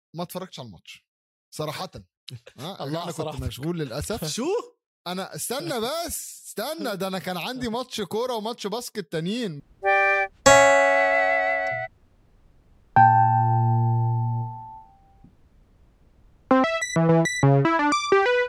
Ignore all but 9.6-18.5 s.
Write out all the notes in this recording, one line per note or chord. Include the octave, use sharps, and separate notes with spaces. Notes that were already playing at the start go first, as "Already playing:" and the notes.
G4 D5 G5
C#4 E5 F#5
A#2 G5 A5
C4
E5
B6
E3
E3
B6
C#3
E4
D4
D6
G4
B4